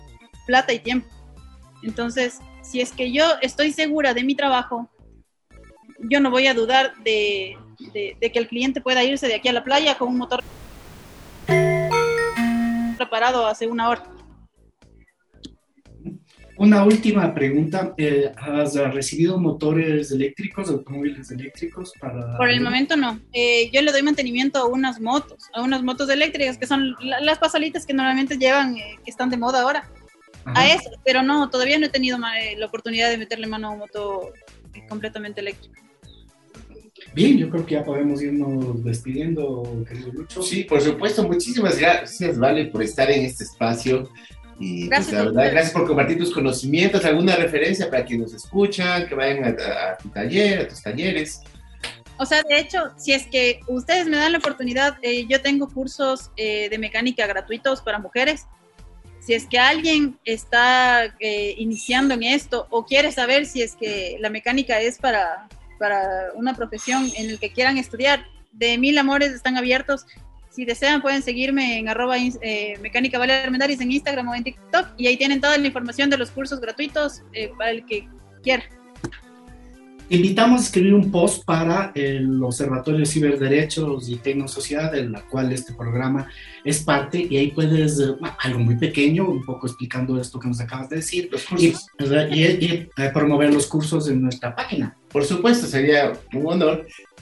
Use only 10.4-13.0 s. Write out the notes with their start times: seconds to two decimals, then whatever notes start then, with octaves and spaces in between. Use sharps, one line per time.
11.49 D#3 F#4 E5 C7
11.91 A#4 A#5 E6 C#7
12.18 A#6
12.36 A#3